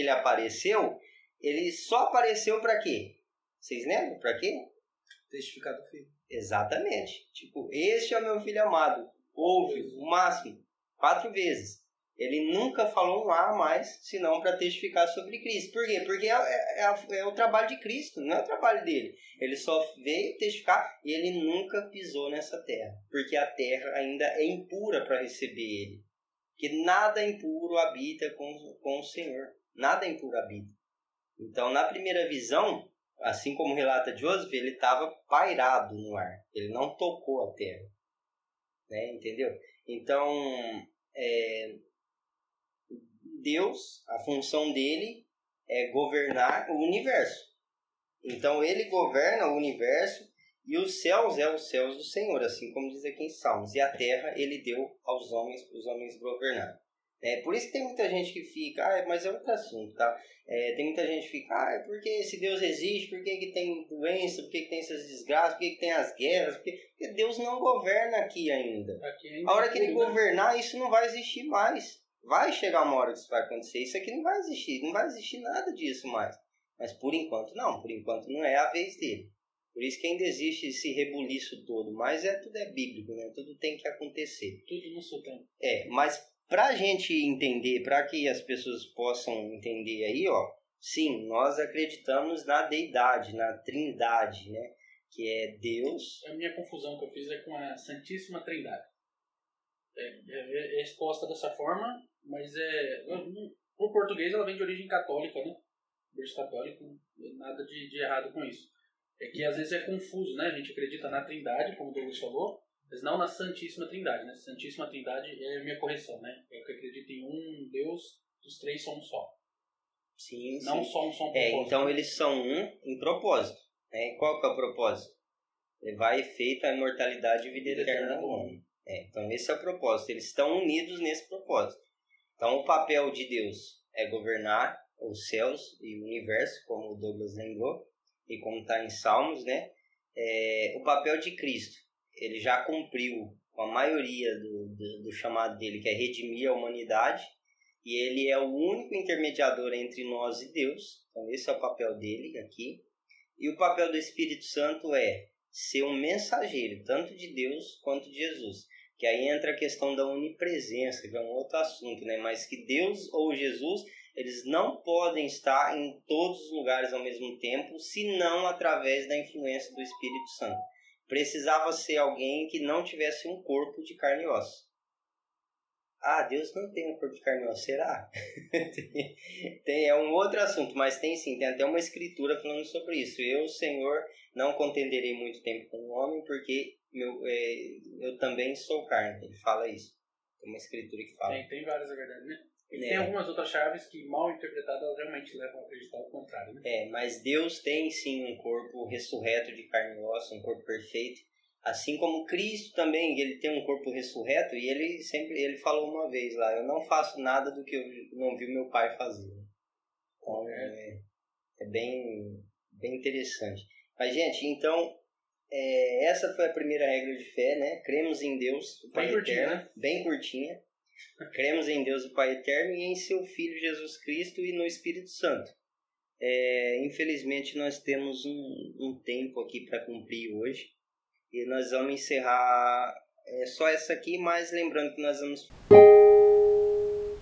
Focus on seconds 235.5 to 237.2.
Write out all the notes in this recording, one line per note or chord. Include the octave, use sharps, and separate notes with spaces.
G#4 D#5 G5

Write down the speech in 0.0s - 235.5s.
ele apareceu, ele só apareceu para quê? Vocês lembram? Para quê? Testificar do filho. Exatamente. Tipo, este é o meu filho amado ouve o máximo quatro vezes. Ele nunca falou um A mais, senão para testificar sobre Cristo. Por quê? Porque é, é, é, é, o trabalho de Cristo, não é o trabalho dele. Ele só veio testificar e ele nunca pisou nessa terra. Porque a terra ainda é impura para receber ele. Que nada impuro habita com, com o Senhor. Nada impuro habita. Então, na primeira visão, assim como relata Joseph, ele estava pairado no ar. Ele não tocou a terra né? Entendeu? Então, é, Deus, a função dele é governar o universo. Então ele governa o universo e os céus é os céus do Senhor, assim como diz aqui em Salmos. E a terra ele deu aos homens, os homens governar. É, por isso que tem muita gente que fica, ah, mas é outro assunto, tá? É, tem muita gente que fica, ah, porque se Deus existe, por que, que tem doença, por que, que tem essas desgraças, por que, que tem as guerras? Porque, porque Deus não governa aqui ainda. Aqui ainda a hora que ele governar, isso não vai existir mais. Vai chegar uma hora que isso vai acontecer, isso aqui não vai existir, não vai existir nada disso mais. Mas por enquanto não, por enquanto não é a vez dele. Por isso que ainda existe esse rebuliço todo, mas é tudo é bíblico, né? Tudo tem que acontecer. Tudo no seu tempo. É, mas para a gente entender, para que as pessoas possam entender aí, ó, sim, nós acreditamos na deidade, na trindade, né? Que é Deus. A minha confusão que eu fiz é com a Santíssima Trindade. É, é, é exposta dessa forma, mas é. o português ela vem de origem católica, né? Berço católico, nada de, de errado com isso. É que às vezes é confuso, né? A gente acredita na Trindade, como o Douglas falou, mas não na Santíssima Trindade, né? Santíssima Trindade é a minha correção, né? Eu que acredito em um Deus, os três são um só. Sim, Não sim. só um só um É, propósito. então eles são um em propósito. Né? Qual que é o propósito? Levar efeito a imortalidade e vida eterna do homem. É, então esse é o propósito. Eles estão unidos nesse propósito. Então o papel de Deus é governar os céus e o universo, como o Douglas lembrou, e como está em Salmos, né? É, o papel de Cristo, ele já cumpriu com a maioria do, do, do chamado dele, que é redimir a humanidade, e ele é o único intermediador entre nós e Deus. Então esse é o papel dele aqui. E o papel do Espírito Santo é ser um mensageiro, tanto de Deus quanto de Jesus. Que aí entra a questão da onipresença, que é um outro assunto, né? Mas que Deus ou Jesus, eles não podem estar em todos os lugares ao mesmo tempo, senão através da influência do Espírito Santo. Precisava ser alguém que não tivesse um corpo de carne e osso. Ah, Deus não tem um corpo de carne e osso, será? tem, é um outro assunto, mas tem sim, tem até uma escritura falando sobre isso. Eu, Senhor, não contenderei muito tempo com o homem, porque meu, é, eu também sou carne. Ele fala isso. Tem uma escritura que fala. Tem, tem várias, na verdade, né? E É. tem algumas outras chaves que, mal interpretadas, realmente levam a acreditar o contrário, né? É, mas Deus tem sim um corpo ressurreto de carne e osso, um corpo perfeito. Assim como Cristo também, ele tem um corpo ressurreto e ele sempre ele falou uma vez lá, eu não faço nada do que eu não vi meu pai fazer. Então é, é bem, bem interessante. Mas gente, então é, essa foi a primeira regra de fé, né? Cremos em Deus, Bem curtinha, Eterno, né? bem curtinha. Cremos em Deus, o Pai Eterno, e em seu Filho Jesus Cristo e no Espírito Santo. É, infelizmente, nós temos um, um tempo aqui para cumprir hoje. E nós vamos encerrar é, só essa aqui, mas lembrando que nós vamos